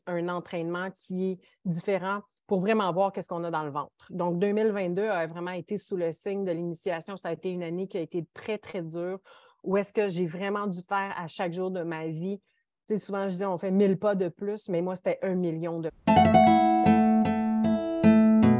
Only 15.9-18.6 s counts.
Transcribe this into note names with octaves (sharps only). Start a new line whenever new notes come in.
A3 A5
F#5
E5
F#5
E4
A3
A3
E4
A3
B2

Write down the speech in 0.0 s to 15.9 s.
un entraînement qui est différent pour vraiment voir qu'est-ce qu'on a dans le ventre. Donc, 2022 a vraiment été sous le signe de l'initiation. Ça a été une année qui a été très, très dure, où est-ce que j'ai vraiment dû faire à chaque jour de ma vie souvent, je dis on fait 1000 pas de plus, mais moi, c'était un million de